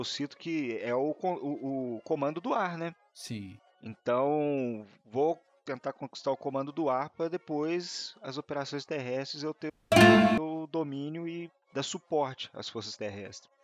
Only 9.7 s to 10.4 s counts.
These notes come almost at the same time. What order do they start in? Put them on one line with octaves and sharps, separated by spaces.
E4 F4 A3